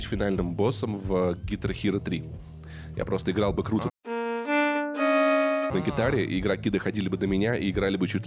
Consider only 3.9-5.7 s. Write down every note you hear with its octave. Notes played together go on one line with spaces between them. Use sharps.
A#3
D4
C#4 D#5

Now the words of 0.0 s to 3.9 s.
финальным боссом в Guitar Hero 3. Я просто играл бы круто